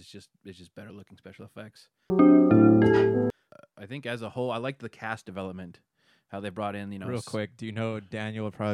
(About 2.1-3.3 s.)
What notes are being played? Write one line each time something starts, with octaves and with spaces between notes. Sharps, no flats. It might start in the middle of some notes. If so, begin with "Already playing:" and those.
Already playing: F#3 G4
C4 D4
A2 E4
G4 A4
B3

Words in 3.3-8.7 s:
Uh, I think as a whole, I like the cast development. How they brought in, you know, Real s- quick, do you know Daniel would probably